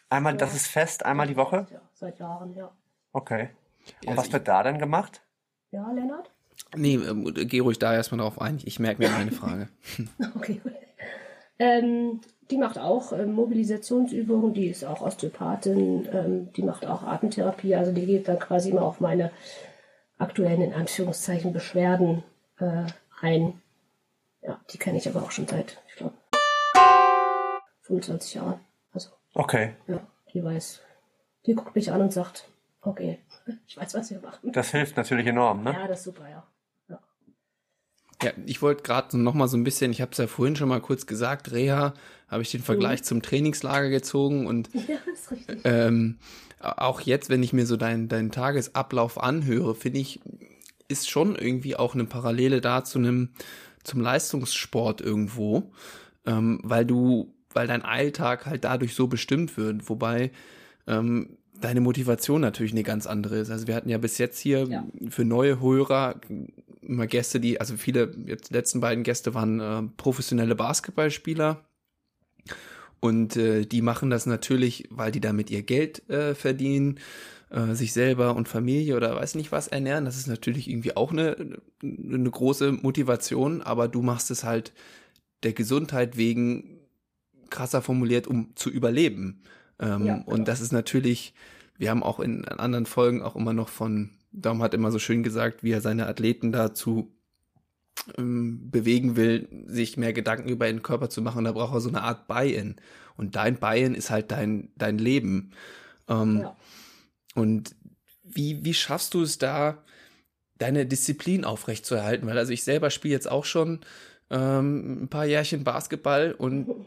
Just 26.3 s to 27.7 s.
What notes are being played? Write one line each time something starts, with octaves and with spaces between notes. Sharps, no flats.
D5
F#4 G4 C5